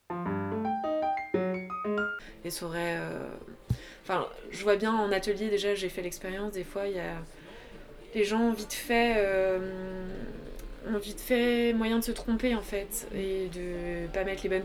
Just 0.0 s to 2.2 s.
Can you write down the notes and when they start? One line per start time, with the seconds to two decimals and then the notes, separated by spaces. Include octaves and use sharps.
0.10 F3
0.26 G2
0.52 A3
0.65 G5
0.84 D#4
1.02 G5
1.17 C7
1.34 F#3
1.54 C#7
1.70 D#6
1.84 G#3
1.98 F6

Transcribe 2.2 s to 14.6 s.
et ça aurait. Enfin, je vois bien en atelier déjà, j'ai fait l'expérience, des fois il y a les gens ont vite fait euh, ont vite fait moyen de se tromper en fait et de pas mettre les bonnes